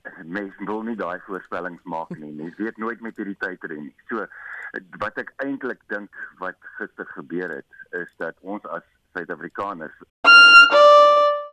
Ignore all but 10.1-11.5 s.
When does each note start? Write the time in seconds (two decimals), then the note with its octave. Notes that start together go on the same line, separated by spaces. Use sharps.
10.26 F6
10.73 D5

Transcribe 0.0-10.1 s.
mense wil nie daai voorspellings maak nie. Mens weet nooit met hierdie tydren nie. So wat ek eintlik dink wat gister gebeur het, is dat ons as Suid-Afrikaners